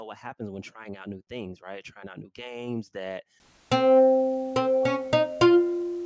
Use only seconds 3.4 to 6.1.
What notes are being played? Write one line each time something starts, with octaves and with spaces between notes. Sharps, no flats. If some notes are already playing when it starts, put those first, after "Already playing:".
C4
C4
C#4
D#4
F4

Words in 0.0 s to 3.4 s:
what happens when trying out new things right trying out new games that